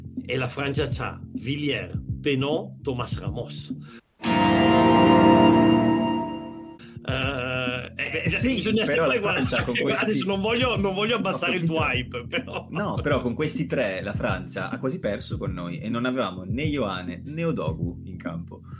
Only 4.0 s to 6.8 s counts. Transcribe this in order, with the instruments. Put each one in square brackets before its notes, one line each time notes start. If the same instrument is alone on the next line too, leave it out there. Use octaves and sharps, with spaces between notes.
[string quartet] D2 G2 A#5 [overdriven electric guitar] A#2 [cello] F3 G3 [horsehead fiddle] E4